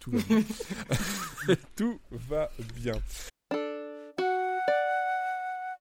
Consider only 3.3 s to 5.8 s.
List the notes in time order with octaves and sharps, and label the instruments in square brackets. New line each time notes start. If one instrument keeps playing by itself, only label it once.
[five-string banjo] D4 A4
[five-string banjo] F#4 [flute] F#5
[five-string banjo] D5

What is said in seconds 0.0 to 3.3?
Tout va bien. Tout va bien.